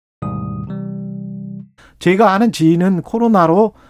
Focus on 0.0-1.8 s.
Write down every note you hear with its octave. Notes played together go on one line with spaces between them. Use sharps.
D2 G#2 B2 D#3 G3 D#6
C3 E3 G3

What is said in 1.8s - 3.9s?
제가 아는 지인은 코로나로